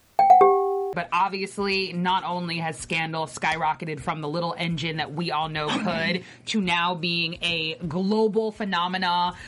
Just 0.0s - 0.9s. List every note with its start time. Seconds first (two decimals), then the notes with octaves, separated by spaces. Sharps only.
0.19 G5
0.30 F#5
0.41 G4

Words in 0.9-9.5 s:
But obviously, not only has Scandal skyrocketed from the little engine that we all know could to now being a global phenomena.